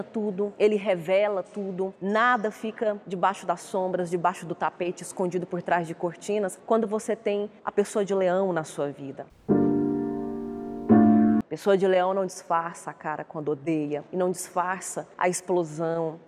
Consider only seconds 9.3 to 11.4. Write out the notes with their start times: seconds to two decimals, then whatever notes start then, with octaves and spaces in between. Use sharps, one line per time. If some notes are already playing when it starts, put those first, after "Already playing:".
9.48 D3 G3 A#3 D4 F4
10.89 A2 A3 D4 F4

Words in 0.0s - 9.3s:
tudo, ele revela tudo, nada fica debaixo das sombras, debaixo do tapete, escondido por trás de cortinas, quando você tem a pessoa de leão na sua vida.